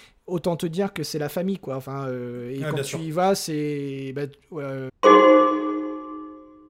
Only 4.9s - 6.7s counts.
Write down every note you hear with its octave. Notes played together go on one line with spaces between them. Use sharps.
D#4 F#4 G#4 C5 C6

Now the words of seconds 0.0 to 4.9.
Autant te dire que c'est la famille, quoi. Enfin, et quand tu y vas, c'est bah,